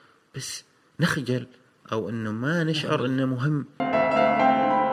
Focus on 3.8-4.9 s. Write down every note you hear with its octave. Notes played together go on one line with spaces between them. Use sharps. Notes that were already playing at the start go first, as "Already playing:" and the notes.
Already playing: D2 C4 F5
D2 E5
E5
D2 F5
C4 G5
C4
B5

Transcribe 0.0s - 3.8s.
بس نخجل أو إنه ما نشعر إنه مهم.